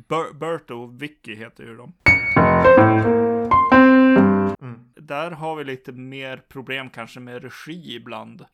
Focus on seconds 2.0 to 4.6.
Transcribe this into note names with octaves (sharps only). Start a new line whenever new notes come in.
C#7
F1
C5
A2
A#3
C6
C4
G2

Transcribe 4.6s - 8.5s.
Mm. Där har vi lite mer problem kanske med regi ibland.